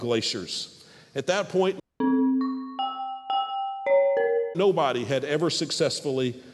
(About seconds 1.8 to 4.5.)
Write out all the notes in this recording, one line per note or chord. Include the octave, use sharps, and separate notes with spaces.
C4
C#6
G5
G5
C#5
A#4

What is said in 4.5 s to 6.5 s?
nobody had ever successfully